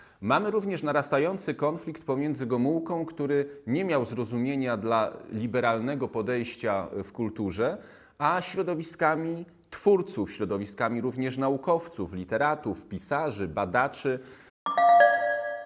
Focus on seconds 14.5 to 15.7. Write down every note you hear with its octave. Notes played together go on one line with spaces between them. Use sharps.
D6
F5
F5
D5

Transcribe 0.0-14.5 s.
Mamy również narastający konflikt pomiędzy Gomułką, który nie miał zrozumienia dla liberalnego podejścia w kulturze, a środowiskami twórców, środowiskami również naukowców, literatów, pisarzy, badaczy,